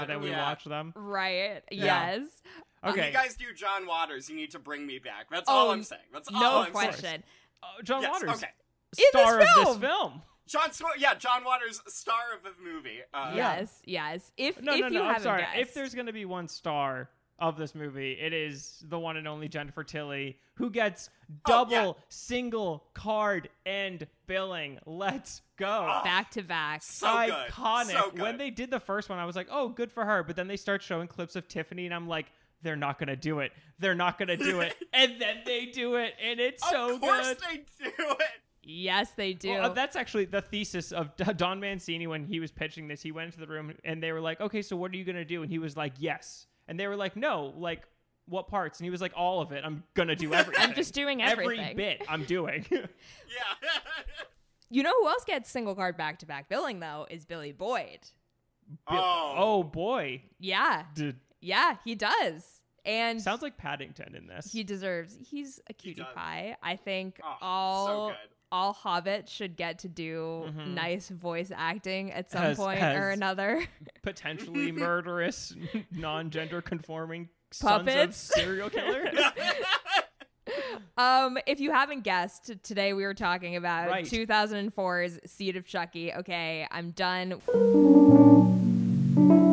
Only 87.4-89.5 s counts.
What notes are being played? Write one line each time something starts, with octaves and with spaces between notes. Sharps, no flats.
B4
G3 A#4
D4
B3 C#4
D4
A#2 C#4
D4
F#3
A#3
C#3
F#3 D4
E4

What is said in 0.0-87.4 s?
but then we yeah. watch them. Right. Yeah. Yes. When Okay. you guys do John Waters, you need to bring me back. That's all Oh, I'm saying. That's all No I'm saying. question. Uh, John Yes, Waters, okay. this star of film! this film. John Sw- yeah, John Waters, star of the movie. Uh, Yeah. Yes. Yes. If No, if no, you no. I'm sorry. guessed, If there's going to be one star of this movie, it is the one and only Jennifer Tilly, who gets double, Oh, yeah. single card and billing. Let's go. back to back. So good. iconic. So good. When they did the first one, I was like, "Oh, good for her." But then they start showing clips of Tiffany, and I'm like, "They're not gonna do it. They're not gonna do it." and then they do it, and it's of so course good. they do it. Yes, they do. Well, uh, that's actually the thesis of D- Don Mancini when he was pitching this. He went into the room, and they were like, "Okay, so what are you gonna do?" And he was like, "Yes." And they were like, "No, like." What parts? And he was like, "All of it. I'm gonna do everything. I'm just doing every bit. I'm doing." Yeah. you know who else gets single card back to back billing though is Billy Boyd. oh. oh boy, Yeah. Dude, Yeah, he does. And sounds like Paddington in this. he deserves he's a cutie does. pie. I think Oh, all so good. All hobbits should get to do nice voice acting at some Has- point has- or another. potentially murderous, non-gender conforming sons Puppets? of serial killer. Um, if you haven't guessed, today we were talking about Right. 2004's Seed of Chucky. Okay, I'm done.